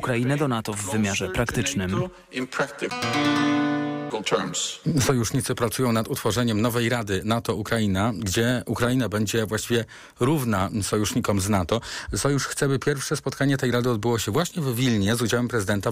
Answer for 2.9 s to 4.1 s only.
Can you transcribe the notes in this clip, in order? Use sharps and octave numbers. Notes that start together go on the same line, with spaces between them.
B3
A#2
D3
D4
B3